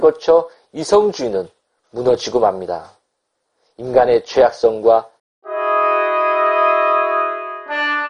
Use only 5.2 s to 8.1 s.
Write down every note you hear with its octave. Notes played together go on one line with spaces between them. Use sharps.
E4 F#4 G#4 D#5
D4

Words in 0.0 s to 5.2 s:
거쳐 이성주의는 무너지고 맙니다. 인간의 죄악성과